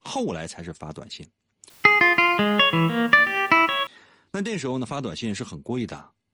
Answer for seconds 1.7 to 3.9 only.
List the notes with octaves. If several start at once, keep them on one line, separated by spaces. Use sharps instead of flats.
G#4
F4
F4
G#3
C#5
E3
A#3
D5
G4
E4
C#5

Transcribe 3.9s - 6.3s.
那那时候呢，发短信是很贵的，